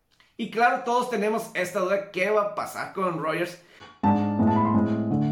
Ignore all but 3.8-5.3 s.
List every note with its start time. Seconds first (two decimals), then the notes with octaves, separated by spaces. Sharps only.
4.03 G#2 G#3 D4 A5
4.39 A2 G#3 B3
4.47 A5
4.56 B5
4.65 C6
4.74 A2 G#3 C4
5.10 D3 A3 D4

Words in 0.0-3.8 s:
Y claro, todos tenemos esta duda, ¿qué va a pasar con Rogers?